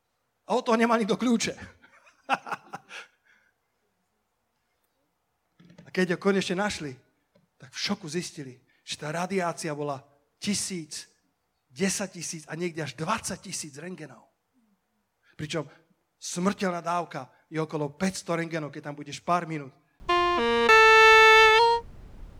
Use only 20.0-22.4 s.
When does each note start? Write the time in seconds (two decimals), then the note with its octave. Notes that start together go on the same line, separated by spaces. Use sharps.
20.09 F4
20.38 A#3
20.69 A4
21.59 A#4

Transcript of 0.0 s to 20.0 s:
A o toho nemá nikto kľúče. a keď ho konečne našli, tak v šoku zistili, že tá radiácia bola tisíc, 10 tisíc a niekde až 20 tisíc rengenov. Pričom smrteľná dávka je okolo 500 rengenov, keď tam budeš pár minút,